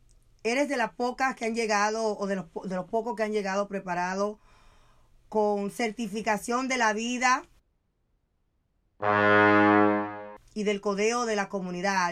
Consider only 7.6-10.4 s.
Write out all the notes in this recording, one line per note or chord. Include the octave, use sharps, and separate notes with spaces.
G#2